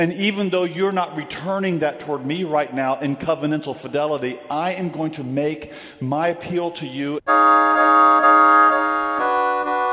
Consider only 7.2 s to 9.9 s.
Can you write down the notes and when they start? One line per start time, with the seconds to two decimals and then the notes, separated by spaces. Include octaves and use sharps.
7.27 D#4 G#4 C#5 F5
7.75 D#4 G#4 C#5 F5
8.22 D#4 G#4 C#5 F5
8.70 D#4 G#4 C#5 F5
9.18 D4 F#4 B4
9.65 D4 F#4 B4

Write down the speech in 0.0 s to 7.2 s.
And even though you're not returning that toward me right now in covenantal fidelity, I am going to make my appeal to you